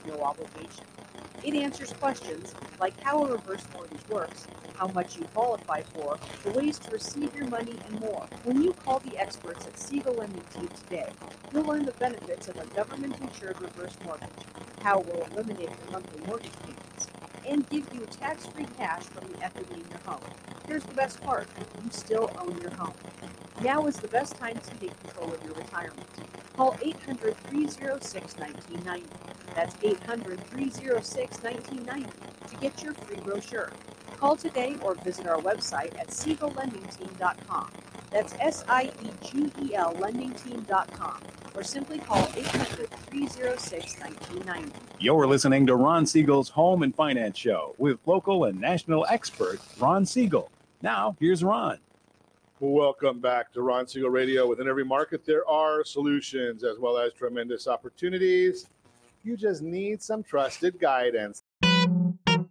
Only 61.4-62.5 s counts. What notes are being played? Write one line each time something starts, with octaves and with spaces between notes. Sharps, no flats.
F3 G3 B4
E3 F#3 A#4